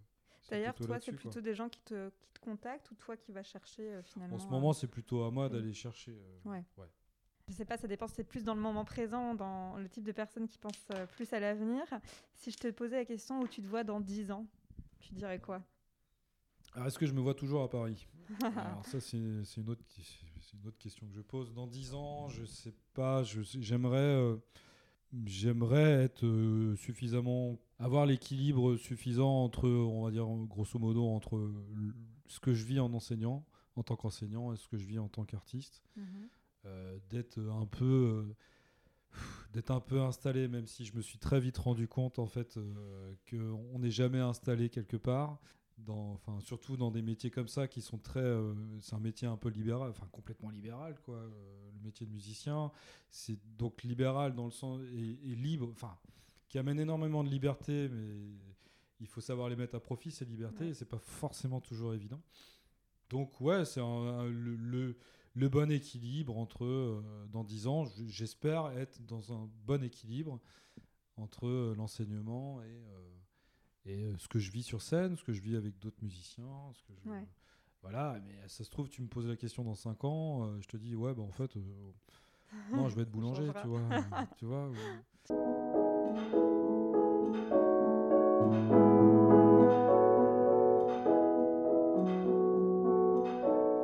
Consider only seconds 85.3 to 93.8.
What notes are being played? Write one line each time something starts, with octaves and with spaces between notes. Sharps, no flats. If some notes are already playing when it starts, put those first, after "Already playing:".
Already playing: B3 D#4 G#4
B3
D#4 G#4
A3
E4 G#4 B4
A3
E4 G#4 B4
A3
D#4 F#4 C#5
A3
D#4 F#4 C#5
A2
G#3 B3 E4 G#4
A2
G#3 B3 E4 G#4
B3
F#4 A4 C#5
B3
F#4 A4 C#5
B3
E4 G#4 B4 D#5
B3
E4 G#4 B4 D#5
F#3
B3 F#4 A4
F#3
B3 F#4 A4
B3
D#4 A4 C#5